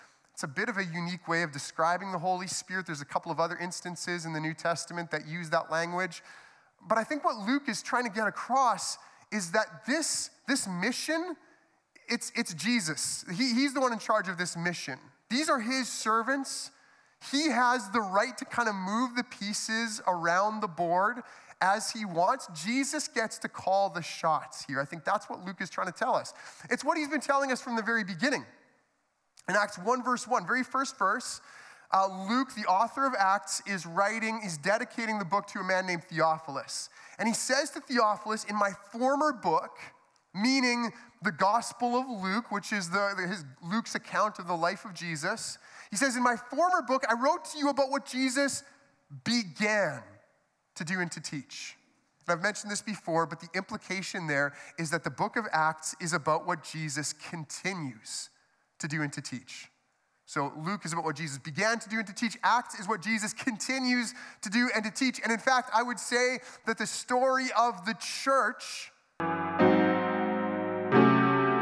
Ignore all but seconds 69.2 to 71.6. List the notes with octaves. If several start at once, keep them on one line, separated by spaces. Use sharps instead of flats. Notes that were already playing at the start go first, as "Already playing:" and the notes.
Already playing: F#2 E3
G#2 F#3 C4 D#4
C3 F#3 A3 C#4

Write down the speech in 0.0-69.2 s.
It's a bit of a unique way of describing the Holy Spirit. There's a couple of other instances in the New Testament that use that language. But I think what Luke is trying to get across is that this, this mission, it's, it's Jesus. He, he's the one in charge of this mission. These are his servants. He has the right to kind of move the pieces around the board as he wants. Jesus gets to call the shots here. I think that's what Luke is trying to tell us. It's what he's been telling us from the very beginning. In Acts 1, verse 1, very first verse, uh, Luke, the author of Acts, is writing, is dedicating the book to a man named Theophilus. And he says to Theophilus, In my former book, meaning the Gospel of Luke, which is the, his, Luke's account of the life of Jesus, he says, In my former book, I wrote to you about what Jesus began to do and to teach. And I've mentioned this before, but the implication there is that the book of Acts is about what Jesus continues to do and to teach. So Luke is about what Jesus began to do and to teach. Acts is what Jesus continues to do and to teach. And in fact, I would say that the story of the church